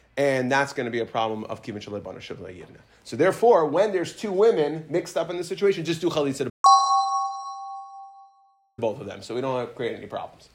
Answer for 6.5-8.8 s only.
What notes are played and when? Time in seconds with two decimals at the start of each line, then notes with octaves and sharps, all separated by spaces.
6.64 G5 C#6